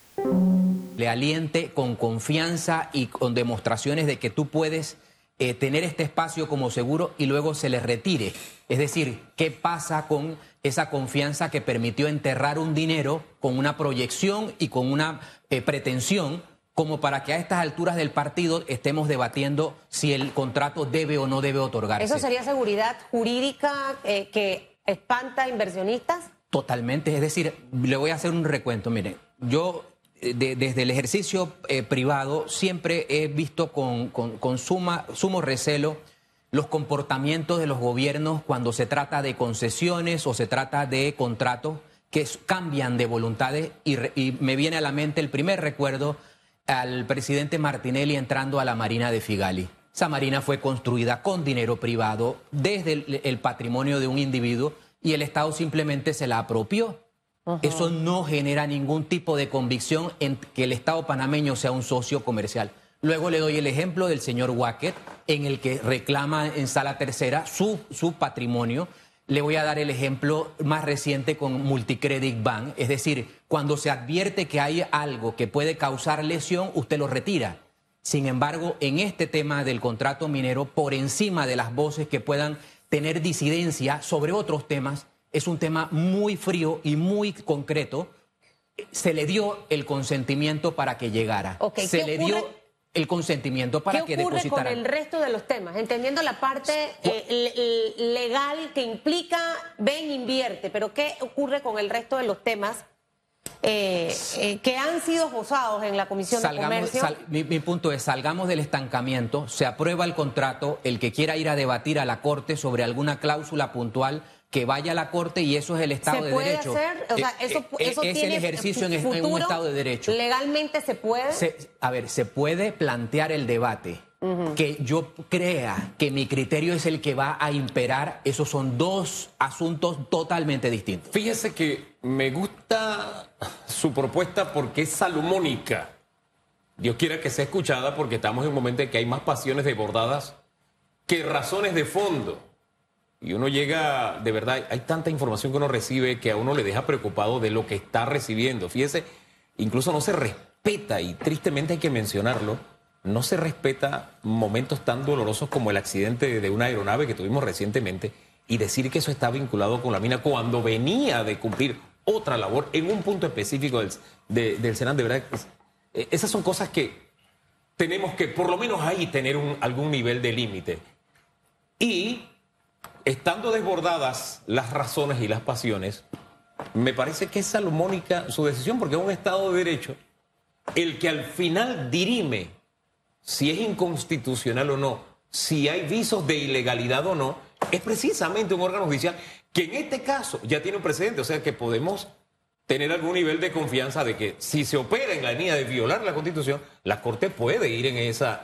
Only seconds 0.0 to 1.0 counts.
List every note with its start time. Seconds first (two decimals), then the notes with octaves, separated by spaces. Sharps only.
0.18 G4
0.25 C4
0.31 F#3